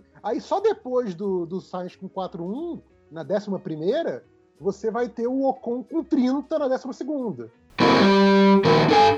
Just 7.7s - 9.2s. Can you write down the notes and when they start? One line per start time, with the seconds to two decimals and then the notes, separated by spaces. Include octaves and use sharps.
7.80 D3 A#3 C4 E4 F#4
8.00 G3 G4
8.65 D#3 F3 A#3 F#4
8.88 D4 A4 G#5